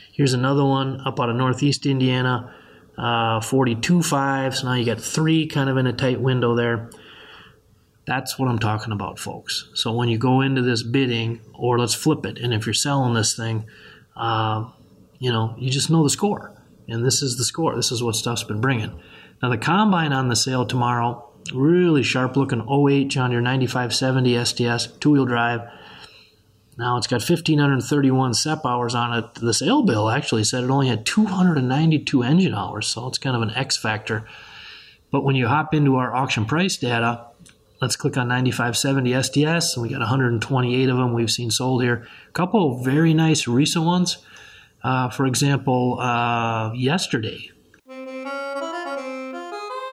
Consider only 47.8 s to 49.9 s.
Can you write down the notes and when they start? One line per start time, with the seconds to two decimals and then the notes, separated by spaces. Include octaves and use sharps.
47.88 C4
48.06 C4
48.25 C#4
48.55 C#4
48.61 E4
48.72 F4
48.85 C#4
48.97 C4
49.33 F4
49.52 G#4
49.70 C5